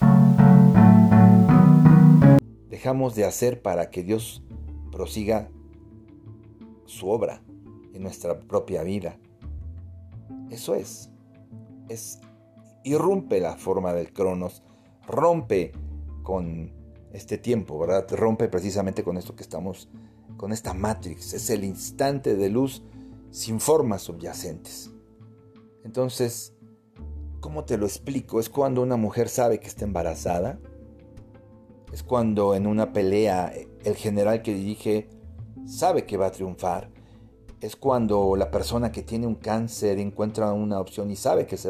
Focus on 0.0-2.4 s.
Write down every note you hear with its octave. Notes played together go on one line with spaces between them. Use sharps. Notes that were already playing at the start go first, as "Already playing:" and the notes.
C#3 F#3 A3
C#3 F#3 A3
A2 F#3 A3
A2 F#3 A3
D#3 F#3 B3
D#3 F#3 B3
C#3 G#3 C#4